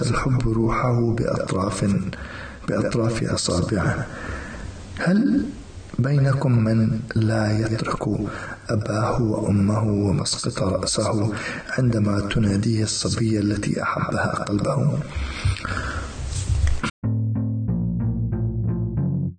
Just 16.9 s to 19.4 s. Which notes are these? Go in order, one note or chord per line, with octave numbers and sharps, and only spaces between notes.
A2 A3 C4
A2 A3 C4
A#1 A2 F3 A#3
A#1 A2 F3 A#3
A#1 A2 F3
A#1 A2 F3
F#1 F#2 C#3 F3